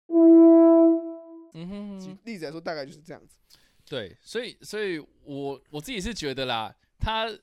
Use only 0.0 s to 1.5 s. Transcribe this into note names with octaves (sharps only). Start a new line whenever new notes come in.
E4